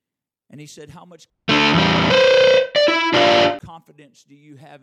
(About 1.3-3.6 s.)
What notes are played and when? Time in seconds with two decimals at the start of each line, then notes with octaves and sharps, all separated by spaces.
1.49 D3 A3
1.73 E2 G3
2.10 B4 C5
2.76 D5
2.88 E4
3.14 D4 F4 G4 D5 F5